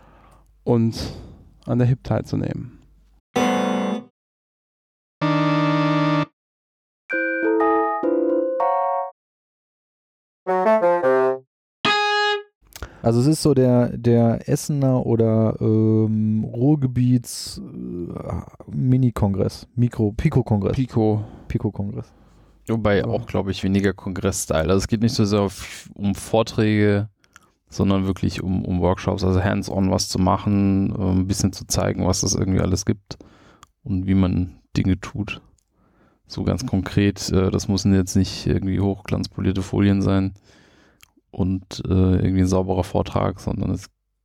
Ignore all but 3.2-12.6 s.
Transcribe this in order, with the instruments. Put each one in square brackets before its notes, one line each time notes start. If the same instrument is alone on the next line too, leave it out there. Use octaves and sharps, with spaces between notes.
[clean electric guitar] G3 A3 C5 [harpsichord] B3
[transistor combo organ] D#3 D4
[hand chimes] E4 C5 F#6 G6 D7
E4 A4 A#5
E5 G#5 D#6 A#6
D4 E4 F4 B4 C5
C5
C#5 F5 F#5 A#5 C#6
[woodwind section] F#3
A3
F3
C3
[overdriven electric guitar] G#4 G#5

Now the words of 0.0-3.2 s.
und an der HIP teilzunehmen.